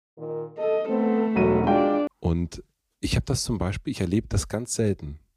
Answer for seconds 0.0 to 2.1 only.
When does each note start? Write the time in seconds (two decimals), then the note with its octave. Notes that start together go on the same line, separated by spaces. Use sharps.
0.18 A#2 D#3
0.58 A4 D#5
0.88 A3 B3 C4 A4
1.36 E1 F2 D#3 F#3 F#4 D#7
1.67 G#3 D4 F4 D5 G5